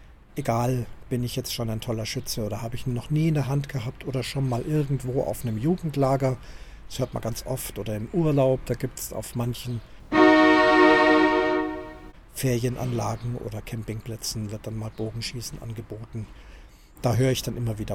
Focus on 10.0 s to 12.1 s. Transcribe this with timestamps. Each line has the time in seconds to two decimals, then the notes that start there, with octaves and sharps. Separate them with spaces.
10.13 D#4 F#4 A#4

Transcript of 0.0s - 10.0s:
egal, bin ich jetzt schon ein toller Schütze oder habe ich ihn noch nie in der Hand gehabt oder schon mal irgendwo auf einem Jugendlager. Das hört man ganz oft oder im Urlaub. Da gibt es auf manchen